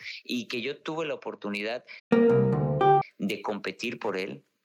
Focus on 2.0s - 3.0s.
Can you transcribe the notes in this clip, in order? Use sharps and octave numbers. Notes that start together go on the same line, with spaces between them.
A#3
C2
D2
G4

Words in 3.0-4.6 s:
de competir por él